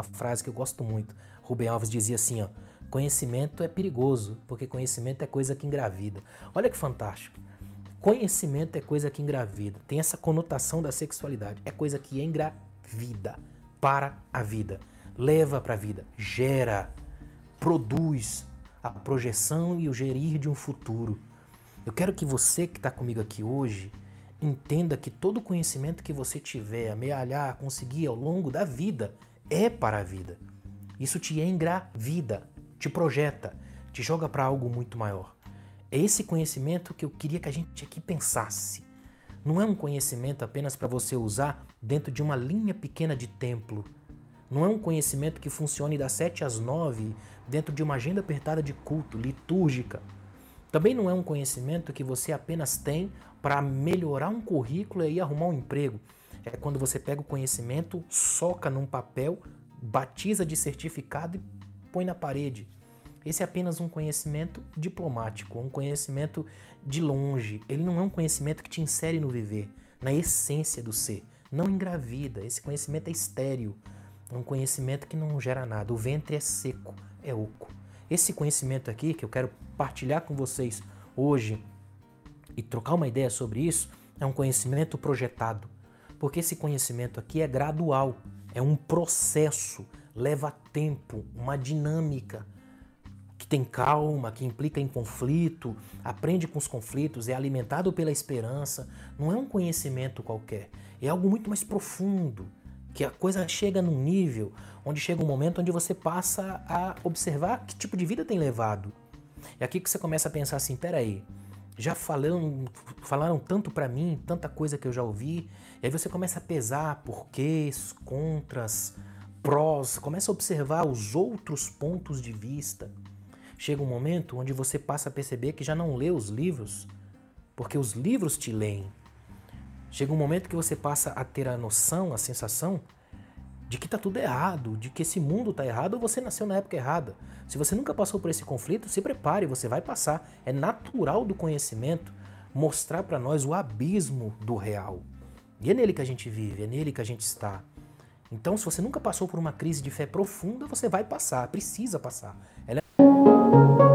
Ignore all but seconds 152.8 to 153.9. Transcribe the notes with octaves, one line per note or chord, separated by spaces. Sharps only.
C#4
A#3 G#4
C#3 A#4
C#3 C#5